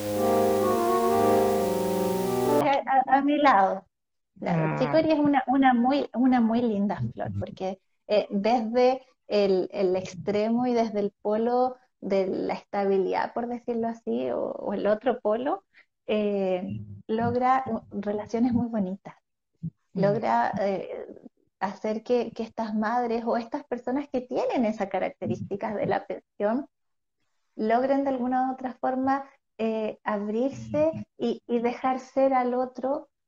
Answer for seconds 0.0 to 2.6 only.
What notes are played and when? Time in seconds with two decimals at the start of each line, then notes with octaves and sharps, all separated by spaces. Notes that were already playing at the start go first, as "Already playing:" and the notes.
Already playing: G#2
0.14 A#3 G4
0.60 A#3 F#4
0.73 F4
0.85 F#4
1.01 F#4
1.06 G#2 G4
1.52 F#3
1.99 B2
2.44 D4 A4